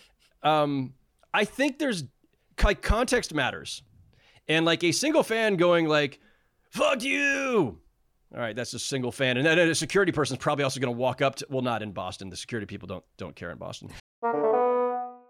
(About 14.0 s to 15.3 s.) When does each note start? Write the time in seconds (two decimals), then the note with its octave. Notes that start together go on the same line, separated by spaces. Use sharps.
14.23 A#3
14.33 D3
14.43 A3
14.53 B3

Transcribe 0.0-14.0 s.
Um, I think there's like context matters, and like a single fan going like "fuck you." All right, that's a single fan, and then a security person's probably also going to walk up to. Well, not in Boston. The security people don't don't care in Boston.